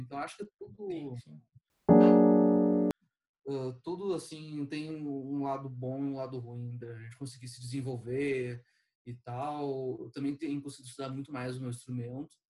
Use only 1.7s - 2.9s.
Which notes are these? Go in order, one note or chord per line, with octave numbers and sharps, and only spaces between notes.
F#3 A#3 D4 G#4